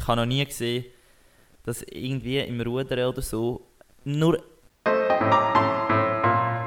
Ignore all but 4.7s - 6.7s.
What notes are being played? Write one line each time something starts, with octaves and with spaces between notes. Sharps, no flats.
A3 C5 D#5
D#5 G5
A2
A#5 D6
A2 A5 C6
A2
A#2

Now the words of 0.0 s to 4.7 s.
Ich habe noch nie gesehen, dass irgendwie im Rudern oder so nur